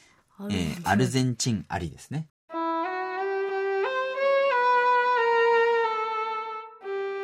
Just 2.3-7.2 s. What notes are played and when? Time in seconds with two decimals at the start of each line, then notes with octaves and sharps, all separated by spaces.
2.51 E4
2.84 F#4
3.18 G4
3.51 G4
3.84 C5
4.17 C#5
4.51 B4
5.17 A#4
5.84 A4
6.84 G4